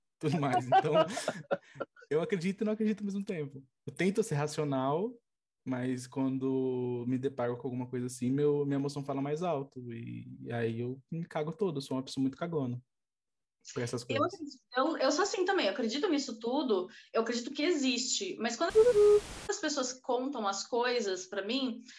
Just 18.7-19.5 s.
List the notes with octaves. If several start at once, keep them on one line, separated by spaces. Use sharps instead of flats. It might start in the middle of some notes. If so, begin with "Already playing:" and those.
A4
B4
G#4